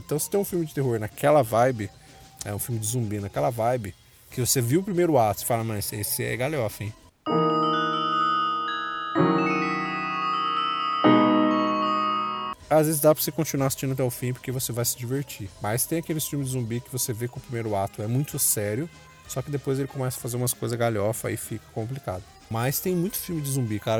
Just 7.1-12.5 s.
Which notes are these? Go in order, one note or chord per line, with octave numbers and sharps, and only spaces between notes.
E3 A#3 D#4 D#6
D#6
D#6
E6
F#6
E6
D#6
D#6
E6
G#6
D#3 F#3 C#4 E4 A#6
E7
C#7
D#7
B6
D#6
C#6
D#6
E6
E6
E6
D#6
E6
B2 G#3 B3 D#4 D#6
C#6
C#6
D#6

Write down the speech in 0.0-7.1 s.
Então, se tem um filme de terror naquela vibe, é um filme de zumbi naquela vibe, que você viu o primeiro ato e fala, mas esse é galhofa, hein?